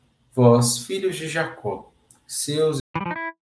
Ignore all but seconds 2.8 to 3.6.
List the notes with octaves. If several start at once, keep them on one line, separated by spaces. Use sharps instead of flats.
E3
G3
F3
D#4
E4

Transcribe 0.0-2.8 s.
vós, filhos de Jacó, seus